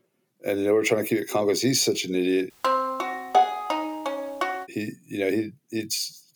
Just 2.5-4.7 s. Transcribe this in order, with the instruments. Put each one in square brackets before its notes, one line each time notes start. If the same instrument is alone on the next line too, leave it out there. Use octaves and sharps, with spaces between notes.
[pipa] C4
F#4
[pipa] G#4 [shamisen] F#5
[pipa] D#4
C#4
F#4